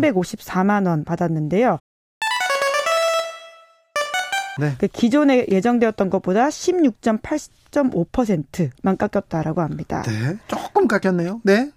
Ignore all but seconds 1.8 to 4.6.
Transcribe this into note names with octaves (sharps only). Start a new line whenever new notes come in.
A5
B5
F#5
C#5
C#5
D5
E5
D5
F#5
G5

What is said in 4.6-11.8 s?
네. 그 기존에 예정되었던 것보다 16.8.5%만 깎였다라고 합니다. 네. 조금 깎였네요. 네.